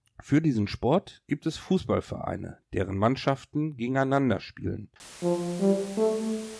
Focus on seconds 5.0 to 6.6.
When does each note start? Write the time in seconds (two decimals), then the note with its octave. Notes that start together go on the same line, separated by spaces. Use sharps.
5.22 F3
5.60 G3
5.97 A3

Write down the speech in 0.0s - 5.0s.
Für diesen Sport gibt es Fußballvereine, deren Mannschaften gegeneinander spielen.